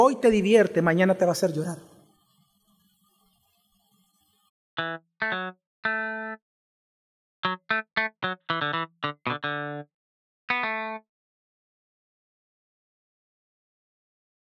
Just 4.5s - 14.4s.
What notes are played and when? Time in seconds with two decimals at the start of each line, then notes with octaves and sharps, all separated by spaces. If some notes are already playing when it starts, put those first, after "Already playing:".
4.78 E3
5.22 A3
5.32 F#3
5.85 A3
7.45 F#3
7.71 A3
7.97 A3
8.24 F#3
8.50 E3
8.61 D3
8.73 E3
9.04 D3
9.27 B2
9.30 D3
9.44 D3
10.50 B3
10.63 A3